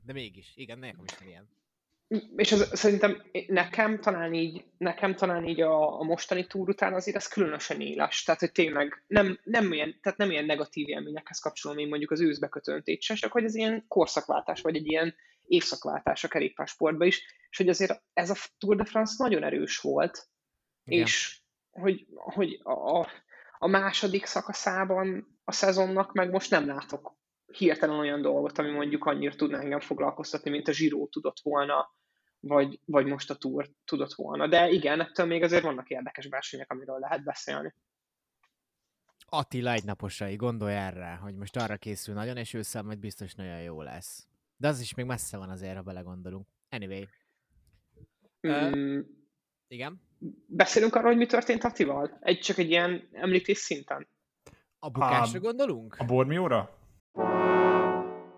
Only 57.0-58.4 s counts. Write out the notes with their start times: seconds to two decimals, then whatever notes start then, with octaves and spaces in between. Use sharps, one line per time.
57.18 F2 A2 F#3 D#4 F#4 A4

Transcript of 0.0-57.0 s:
De mégis, igen, nekem is ilyen. És az, szerintem nekem talán így, nekem talán így a, a mostani túr után azért ez különösen éles. Tehát, hogy tényleg nem, nem, ilyen, tehát nem ilyen negatív élményekhez kapcsolom én mondjuk az őszbekötöntét se, csak hogy ez ilyen korszakváltás, vagy egy ilyen évszakváltás a kerékpársportban is, és hogy azért ez a Tour de France nagyon erős volt, Igen. és hogy, hogy a, a második szakaszában a szezonnak meg most nem látok hirtelen olyan dolgot, ami mondjuk annyira tudná engem foglalkoztatni, mint a Zsiró tudott volna, vagy, vagy most a Tour tudott volna. De igen, ettől még azért vannak érdekes versenyek, amiről lehet beszélni. Attila egynaposai, gondolj erre, hogy most arra készül nagyon, és ősszel majd biztos nagyon jó lesz. De az is még messze van azért, ha belegondolunk. Anyway. Mm. Uh, igen? Beszélünk arról, hogy mi történt Attival? Egy, csak egy ilyen említés szinten. A bukásra a, gondolunk? A Bormióra?